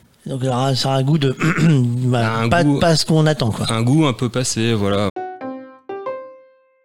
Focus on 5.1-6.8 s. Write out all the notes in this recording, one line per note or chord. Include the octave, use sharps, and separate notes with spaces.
F#4
C4
G4
C5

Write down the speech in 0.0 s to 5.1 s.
Donc ça aura un goût de bah, Un pas, goût- pas ce qu'on attend quoi. Un goût un peu passé, voilà.